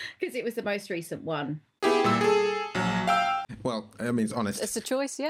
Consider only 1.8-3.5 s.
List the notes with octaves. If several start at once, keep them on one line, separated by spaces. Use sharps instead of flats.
B3 E4 G4 G#4
A#2 G3 E6
G#4 A4
A#1 F#3
F5 G5 E6